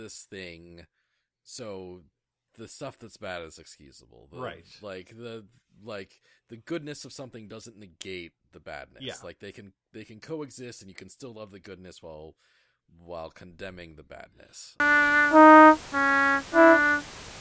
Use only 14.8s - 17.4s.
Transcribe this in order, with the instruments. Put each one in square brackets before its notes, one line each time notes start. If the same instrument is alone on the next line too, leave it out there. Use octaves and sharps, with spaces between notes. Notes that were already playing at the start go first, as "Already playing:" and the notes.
Already playing: [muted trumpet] D4
[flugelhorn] D#4
[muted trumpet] C#4
[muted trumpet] D4 [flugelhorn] E4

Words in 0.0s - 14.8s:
this thing, so the stuff that's bad is excusable. The, Right. Like the like the goodness of something doesn't negate the badness. Yeah. Like they can they can coexist and you can still love the goodness while while condemning the badness.